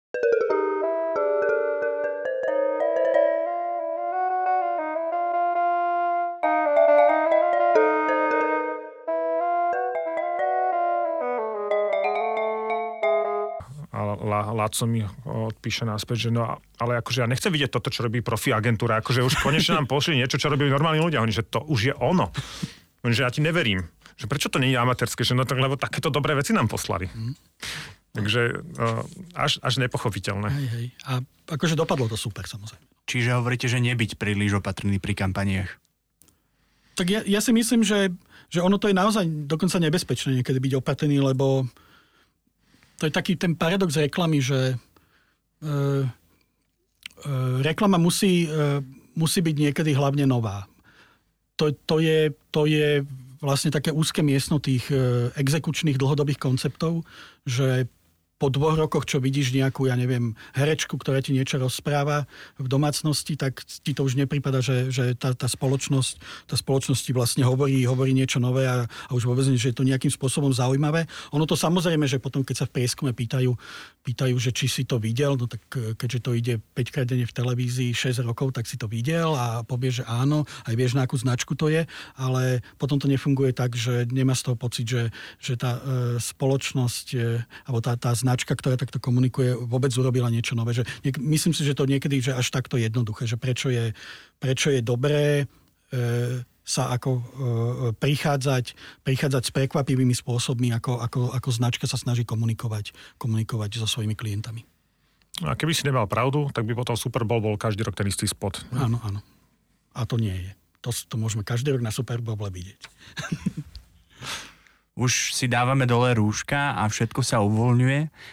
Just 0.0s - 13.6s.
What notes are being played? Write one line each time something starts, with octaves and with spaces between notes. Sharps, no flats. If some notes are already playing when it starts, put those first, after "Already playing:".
B4
A#4
A4
G#4
D#4 G4
E4
D4 G#4
A#4
A4
A#4
B4
C5
C5
D#4 C#5
E4 D5
C5
C#5
E4 D5
F4
E4
F4
F#4
F#4
F#4
F4
D#4
E4
F4
F4
F4
D#4 F5
D4
E5
D4
F5
D#4 E5
E4
D#5
F4
D5
F4
D#4 A4
C5
A#4
B4
E4
F4
F#4 B4
E5
E4
F4 D#5
F#4 D5
F4
E4
B3
A3
G#3
G#3 D#5
G3 E5
G#3 F#5
F5
A3
E5
F5
G#3 E5
G#3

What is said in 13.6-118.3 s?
a Láco mi odpíše náspäť, že no ale akože ja nechcem vidieť toto, čo robí profi agentúra, akože už konečne nám pošli niečo, čo robili normálni ľudia. Oni, že to už je ono. Oni, že ja ti neverím. Že prečo to nie je amatérske? Že no tak, lebo takéto dobré veci nám poslali. Mm. Takže uh, až, až nepochopiteľné. Hej, hej. A akože dopadlo to super, samozrejme. Čiže hovoríte, že nebyť príliš opatrný pri kampaniách? Tak ja, ja si myslím, že, že ono to je naozaj dokonca nebezpečné niekedy byť opatrný, lebo to je taký ten paradox reklamy, že e, e, reklama musí, e, musí byť niekedy hlavne nová. To, to, je, to je vlastne také úzke miestno tých e, exekučných dlhodobých konceptov, že po dvoch rokoch, čo vidíš nejakú, ja neviem, herečku, ktorá ti niečo rozpráva v domácnosti, tak ti to už nepripada, že, že tá, tá, spoločnosť, tá spoločnosť ti vlastne hovorí, hovorí niečo nové a, a už vôbec nie, že je to nejakým spôsobom zaujímavé. Ono to samozrejme, že potom, keď sa v prieskume pýtajú, pýtajú, že či si to videl, no tak e, keďže to ide 5 krát denne v televízii 6 rokov, tak si to videl a povie, že áno, aj vieš, na akú značku to je, ale potom to nefunguje tak, že nemá z toho pocit, že, že tá e, spoločnosť e, alebo tá, tá značka, ktorá takto komunikuje, vôbec urobila niečo nové. Že, niek- myslím si, že to niekedy že až takto jednoduché, že prečo je, prečo je dobré e, sa ako e, prichádzať, prichádzať s prekvapivými spôsobmi, ako, ako, ako značka sa snaží komunikovať, komunikovať so svojimi klientami. A keby si nemal pravdu, tak by potom Super Bowl bol každý rok ten istý spot. Áno, áno. A to nie je. To, to môžeme každý rok na Super Bowl vidieť. Už si dávame dole rúška a všetko sa uvoľňuje,